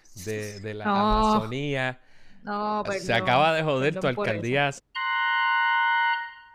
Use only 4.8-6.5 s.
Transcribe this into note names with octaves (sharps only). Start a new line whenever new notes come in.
A#5 C6 F#6